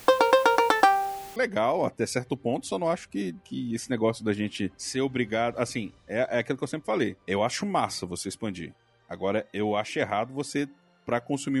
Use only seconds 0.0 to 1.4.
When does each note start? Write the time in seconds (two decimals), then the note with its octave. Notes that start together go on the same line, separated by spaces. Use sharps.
0.08 C5
0.21 A#4
0.33 C5
0.46 A#4
0.58 A#4
0.70 A4
0.83 G4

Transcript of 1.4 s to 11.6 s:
legal até certo ponto, só não acho que, que esse negócio da gente ser obrigado. Assim, é, é aquilo que eu sempre falei. Eu acho massa você expandir. Agora, eu acho errado você, pra consumir